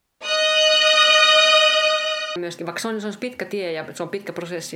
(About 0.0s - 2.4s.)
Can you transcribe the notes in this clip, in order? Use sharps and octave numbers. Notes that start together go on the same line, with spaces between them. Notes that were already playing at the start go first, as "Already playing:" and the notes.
D#5 D#6 F#6